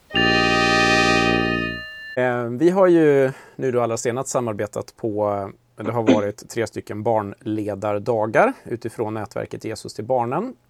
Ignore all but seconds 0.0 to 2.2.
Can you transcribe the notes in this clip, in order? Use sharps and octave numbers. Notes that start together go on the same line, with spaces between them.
A#1 G4 D#5 D#6 A6 F7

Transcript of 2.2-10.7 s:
Eh, vi har ju nu då allra senast samarbetat på, det har varit tre stycken barnledardagar utifrån nätverket Jesus till barnen.